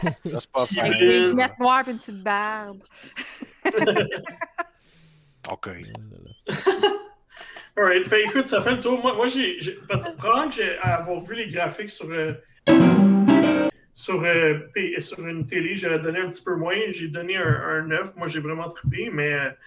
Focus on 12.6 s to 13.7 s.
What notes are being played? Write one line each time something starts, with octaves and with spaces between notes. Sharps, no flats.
C4 C#4 E4 C#5
F3 F#3 B3 A#4
G3
C#4 D#4 E4 G4
D#4 A#4 C5 D5